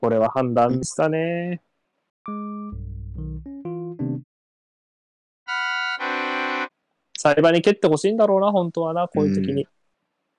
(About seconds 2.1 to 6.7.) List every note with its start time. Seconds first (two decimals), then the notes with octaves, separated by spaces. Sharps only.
2.26 G#3 D6
2.72 B1 G2
3.16 B1 D#3
3.46 C#4
3.65 E3 F4
3.99 C3 D#3 A3 B3 C4 D4
5.48 F#5 B5 F6
5.99 C4 D4 F#4 B4 G5